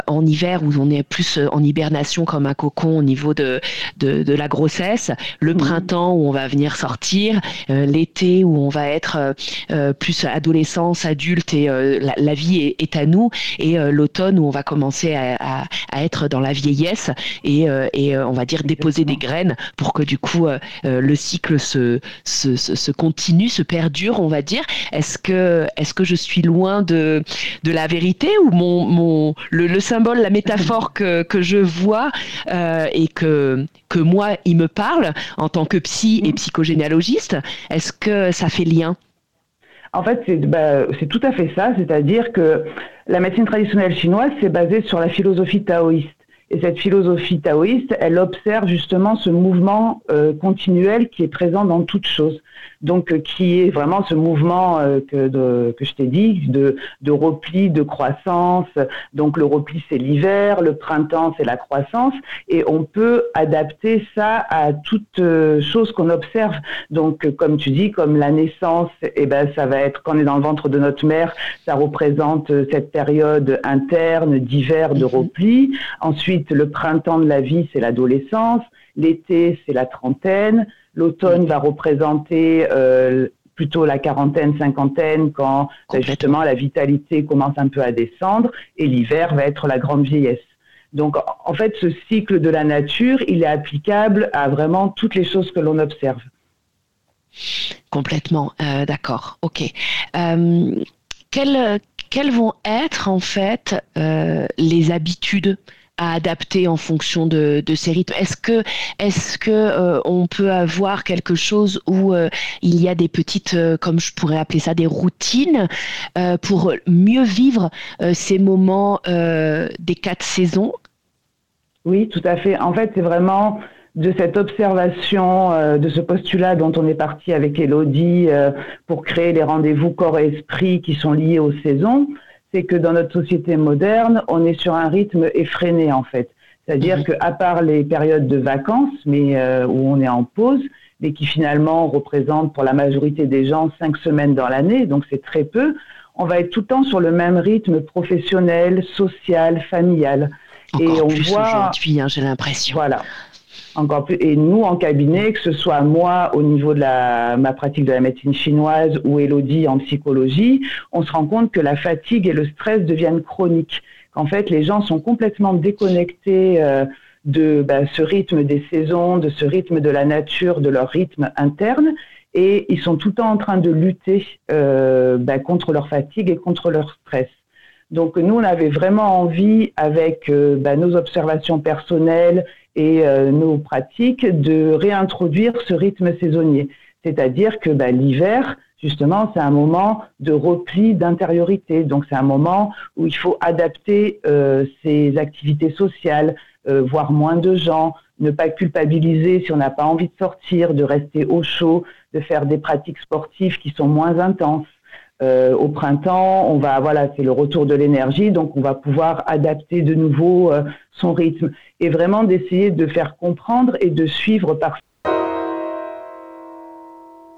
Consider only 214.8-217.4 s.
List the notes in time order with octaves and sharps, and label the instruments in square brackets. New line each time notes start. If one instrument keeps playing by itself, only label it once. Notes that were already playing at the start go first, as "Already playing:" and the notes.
[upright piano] E4 F#4 A#4 C5 D#5